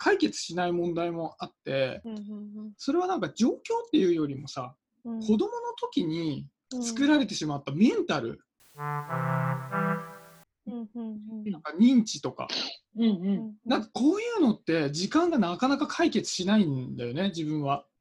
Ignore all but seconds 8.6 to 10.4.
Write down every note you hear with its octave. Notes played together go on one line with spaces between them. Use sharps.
D3
C3 E3
E3 G3